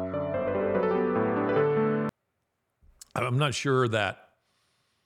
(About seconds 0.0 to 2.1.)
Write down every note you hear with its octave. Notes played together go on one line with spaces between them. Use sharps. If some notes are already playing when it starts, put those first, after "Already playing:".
Already playing: F#2 E5
D3 D5
G1 C5
B4
G3
A4
F#3 B4
A4
G4
B3 A4
A2
D4
B4
D3 A4
A3